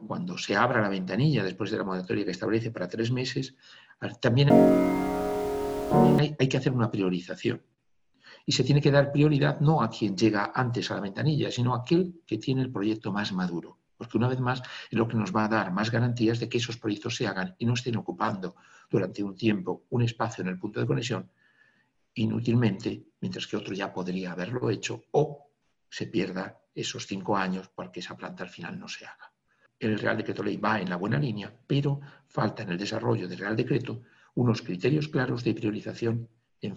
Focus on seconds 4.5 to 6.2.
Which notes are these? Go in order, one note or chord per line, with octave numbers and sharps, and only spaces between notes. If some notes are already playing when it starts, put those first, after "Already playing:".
Already playing: C#3 F#3 A#3 D#4 F5
D3 F#3 A#3 D4